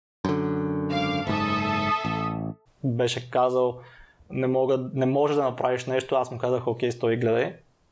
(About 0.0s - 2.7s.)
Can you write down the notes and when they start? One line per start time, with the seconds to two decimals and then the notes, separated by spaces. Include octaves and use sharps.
0.25 F#2 D3
0.89 G#1 F5 D6
1.27 F#1 G#2 A4 E5 D#6
2.05 A1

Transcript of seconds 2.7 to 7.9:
беше казал не, мога, не може да направиш нещо, аз му казах, окей, стой гледай.